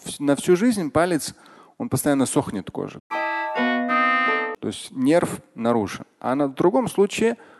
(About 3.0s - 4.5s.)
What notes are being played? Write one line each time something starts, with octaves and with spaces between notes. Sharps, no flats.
E4 D#5 G5 A5 D6
B3 F#4 B4 F5
C4 D#4 D#6
D#4 A4 D5